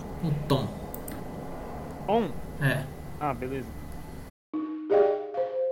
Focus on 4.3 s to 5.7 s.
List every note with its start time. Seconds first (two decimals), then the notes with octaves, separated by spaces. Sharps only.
4.54 D#4
4.90 G4 G#4 D5 D#5 F5 G5
5.34 C5 F5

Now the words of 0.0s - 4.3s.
O Tom. On? É. Ah, beleza.